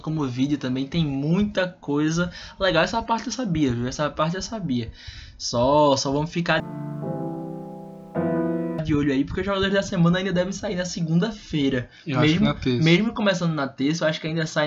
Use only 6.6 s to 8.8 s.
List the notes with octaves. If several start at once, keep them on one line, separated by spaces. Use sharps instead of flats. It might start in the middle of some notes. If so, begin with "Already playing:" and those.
Already playing: D3 F3 A3
E3 G3 C4
F3 B3 E4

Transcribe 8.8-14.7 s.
de olho aí, porque os jogadores da semana ainda devem sair na segunda-feira. Mesmo, mesmo começando na terça, eu acho que ainda sai